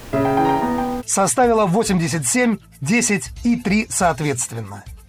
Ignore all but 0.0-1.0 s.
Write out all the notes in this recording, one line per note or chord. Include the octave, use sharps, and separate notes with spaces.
C#3 E5
G5
E3 G5
A#5
G5
B3 A#5
G5